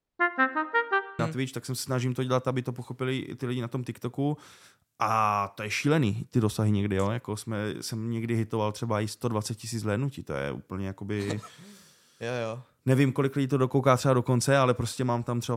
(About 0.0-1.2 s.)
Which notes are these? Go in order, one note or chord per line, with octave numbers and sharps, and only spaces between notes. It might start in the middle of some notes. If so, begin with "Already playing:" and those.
F4
C4
D#4
A#4
G4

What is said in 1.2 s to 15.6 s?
na mhm. Twitch, tak jsem se snažím to dělat, aby to pochopili ty lidi na tom TikToku a to je šílený, ty dosahy někdy, jo, jako jsme, jsem někdy hitoval třeba i 120 tisíc zhlédnutí, to je úplně jakoby... jo, jo nevím, kolik lidí to dokouká třeba do konce, ale prostě mám tam třeba